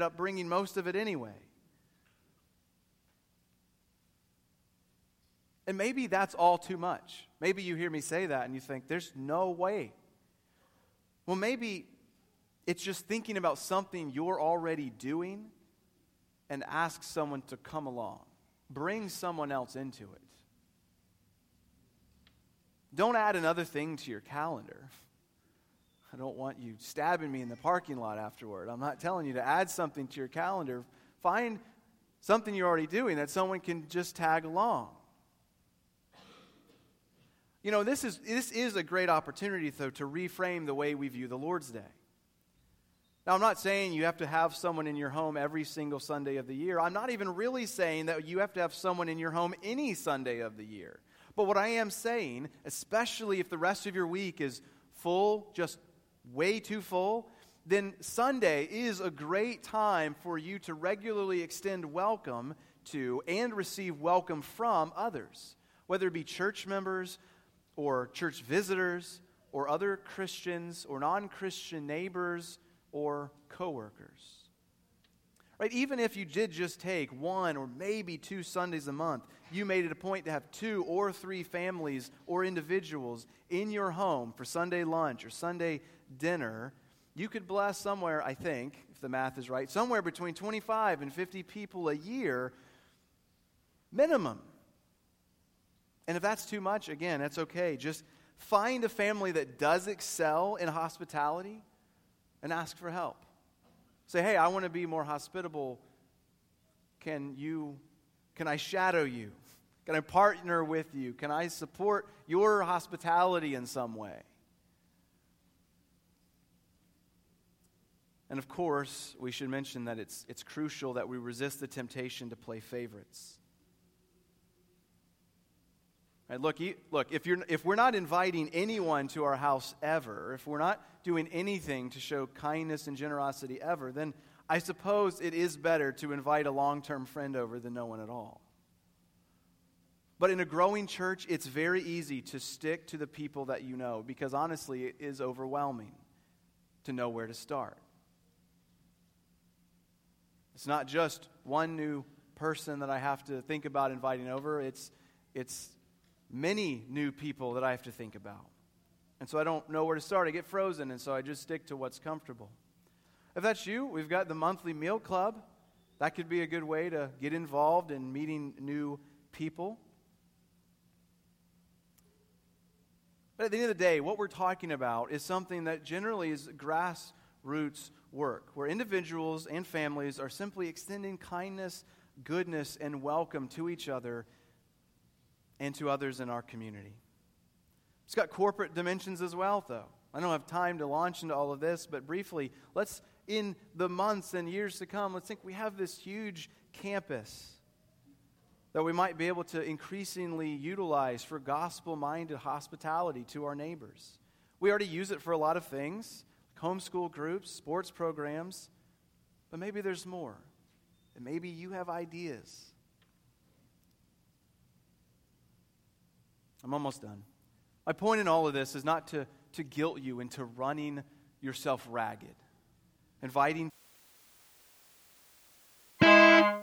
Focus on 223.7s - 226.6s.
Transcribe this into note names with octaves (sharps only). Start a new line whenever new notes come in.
G#3 E4 C6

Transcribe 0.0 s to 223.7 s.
up bringing most of it anyway. And maybe that's all too much. Maybe you hear me say that and you think, there's no way. Well, maybe it's just thinking about something you're already doing and ask someone to come along. Bring someone else into it. Don't add another thing to your calendar. I don't want you stabbing me in the parking lot afterward. I'm not telling you to add something to your calendar. Find something you're already doing that someone can just tag along. You know, this is, this is a great opportunity, though, to reframe the way we view the Lord's Day. Now, I'm not saying you have to have someone in your home every single Sunday of the year. I'm not even really saying that you have to have someone in your home any Sunday of the year. But what I am saying, especially if the rest of your week is full, just way too full, then Sunday is a great time for you to regularly extend welcome to and receive welcome from others, whether it be church members, or church visitors or other Christians or non Christian neighbors or coworkers. Right? Even if you did just take one or maybe two Sundays a month, you made it a point to have two or three families or individuals in your home for Sunday lunch or Sunday dinner. You could bless somewhere, I think, if the math is right, somewhere between 25 and 50 people a year minimum. And if that's too much, again, that's okay. Just find a family that does excel in hospitality and ask for help. Say, hey, I want to be more hospitable. Can you, can I shadow you? Can I partner with you? Can I support your hospitality in some way? And of course, we should mention that it's, it's crucial that we resist the temptation to play favorites. Right, look, look if, you're, if we're not inviting anyone to our house ever, if we're not doing anything to show kindness and generosity ever, then I suppose it is better to invite a long term friend over than no one at all. But in a growing church, it's very easy to stick to the people that you know because honestly, it is overwhelming to know where to start. It's not just one new person that I have to think about inviting over, it's, it's many new people that I have to think about. And so I don't know where to start. I get frozen, and so I just stick to what's comfortable. If that's you, we've got the monthly meal club. That could be a good way to get involved in meeting new people. But at the end of the day, what we're talking about is something that generally is grassroots work, where individuals and families are simply extending kindness, goodness, and welcome to each other and to others in our community. It's got corporate dimensions as well, though. I don't have time to launch into all of this, but briefly, let's, in the months and years to come, let's think we have this huge campus that we might be able to increasingly utilize for gospel minded hospitality to our neighbors. We already use it for a lot of things like homeschool groups, sports programs, but maybe there's more. And maybe you have ideas I'm almost done. My point in all of this is not to, to guilt you into running yourself ragged, inviting